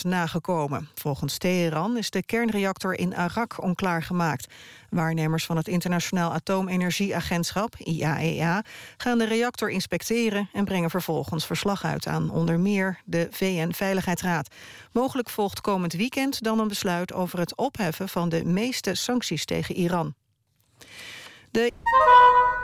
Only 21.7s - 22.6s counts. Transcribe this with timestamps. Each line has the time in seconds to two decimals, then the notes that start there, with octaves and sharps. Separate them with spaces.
21.86 A#5
21.93 C5
22.00 D#5
22.06 B4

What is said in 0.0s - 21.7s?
nagekomen. Volgens Teheran is de kernreactor in Arak onklaargemaakt. Waarnemers van het Internationaal Atoomenergieagentschap, IAEA... E gaan de reactor inspecteren en brengen vervolgens verslag uit... aan onder meer de VN-veiligheidsraad. Mogelijk volgt komend weekend dan een besluit over het opheffen... van de meeste sancties tegen Iran. De